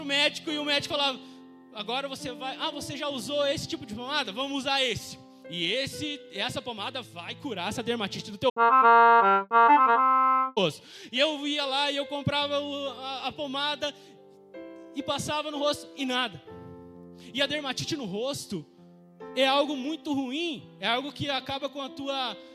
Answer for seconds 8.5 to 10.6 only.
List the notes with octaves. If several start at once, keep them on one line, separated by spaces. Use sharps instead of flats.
A#3
C4
A#3
G3
A#3
D4
C4
A#3
C4